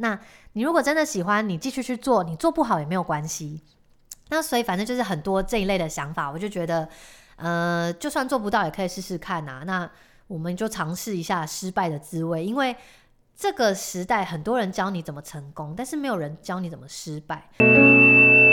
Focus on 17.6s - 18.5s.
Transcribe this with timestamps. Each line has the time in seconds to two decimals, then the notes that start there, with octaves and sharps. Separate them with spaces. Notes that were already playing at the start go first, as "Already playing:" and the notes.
Already playing: B2 A3 E7
17.75 C#4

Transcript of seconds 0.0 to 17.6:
那你如果真的喜欢，你继续去做，你做不好也没有关系。那所以反正就是很多这一类的想法，我就觉得，呃，就算做不到也可以试试看啊。那我们就尝试一下失败的滋味，因为这个时代很多人教你怎么成功，但是没有人教你怎么失败。